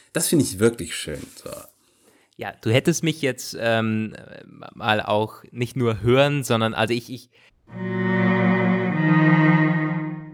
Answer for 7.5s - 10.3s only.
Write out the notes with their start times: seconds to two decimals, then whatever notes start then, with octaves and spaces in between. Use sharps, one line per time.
7.72 A#2 F#3
8.92 D#3 F3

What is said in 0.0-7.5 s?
Das finde ich wirklich schön. So. Ja, du hättest mich jetzt ähm, mal auch nicht nur hören, sondern also ich, ich,